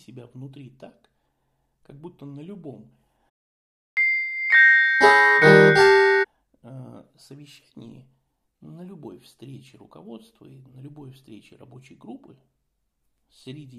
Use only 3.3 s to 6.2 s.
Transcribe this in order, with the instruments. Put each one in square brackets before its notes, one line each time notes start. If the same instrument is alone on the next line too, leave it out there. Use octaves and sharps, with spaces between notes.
[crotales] C7
G6 A#6 C#7
[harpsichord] C#4 E4 G#4
[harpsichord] D#3 F3 G3 [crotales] F#6 C#7
[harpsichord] G4 F5 A5